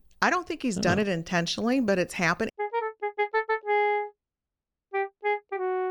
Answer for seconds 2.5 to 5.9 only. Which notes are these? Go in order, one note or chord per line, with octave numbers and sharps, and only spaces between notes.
G#4
A#4
A4
G#4
G#4
A4
A4
G#4
G4
G#4
G4
F#4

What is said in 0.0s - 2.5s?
I don't think he's done it intentionally, but it's happened.